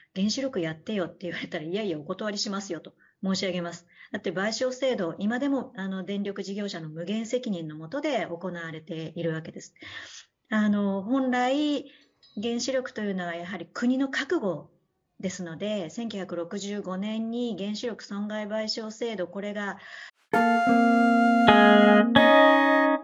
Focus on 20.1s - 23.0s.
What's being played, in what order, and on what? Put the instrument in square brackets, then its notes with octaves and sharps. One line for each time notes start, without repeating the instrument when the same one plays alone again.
[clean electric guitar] A#3 A4 [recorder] F5
[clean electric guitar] A#3 C4
[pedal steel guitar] G#3 G#4
[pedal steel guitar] C#4 D#4 [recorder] D#5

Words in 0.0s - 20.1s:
原子力やってよって言われたら、いやいやお断りしますよと申し上げます。だって賠償制度、今でもあの電力事業者の無限責任のもとで行われているわけです。あの、本来、原子力というのはやはり国の覚悟 ですので、1965年に原子力損害賠償制度、これが